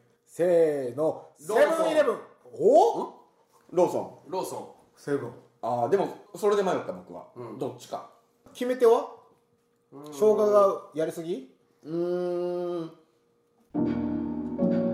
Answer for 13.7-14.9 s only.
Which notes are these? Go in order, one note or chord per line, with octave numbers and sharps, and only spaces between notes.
E2 B2 A#3 D4
A#1 A#2 F#3 A#3 C#5